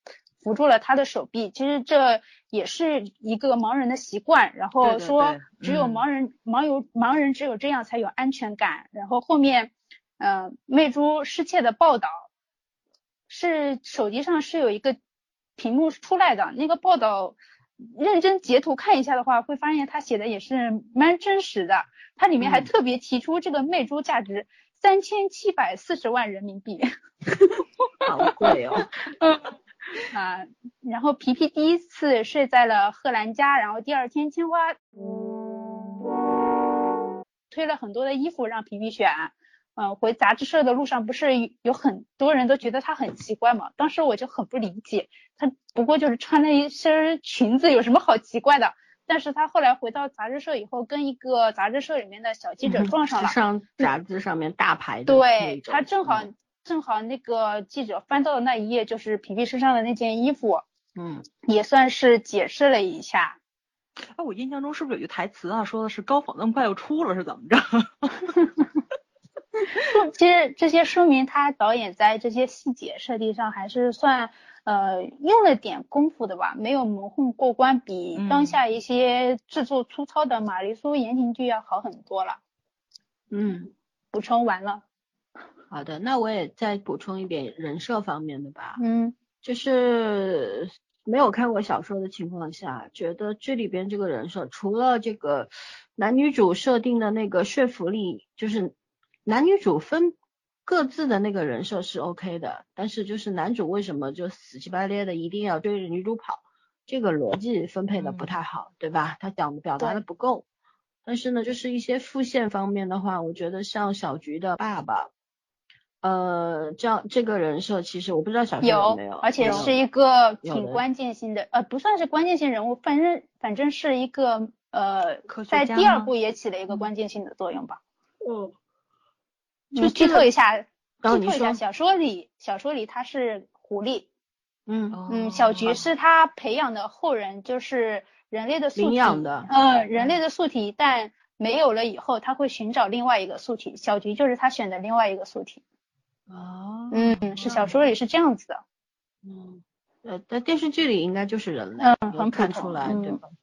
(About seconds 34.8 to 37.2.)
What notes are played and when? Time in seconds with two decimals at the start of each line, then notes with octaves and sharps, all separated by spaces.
34.96 G3 A3
36.02 G3 B3 D4 F#4 A4 A#4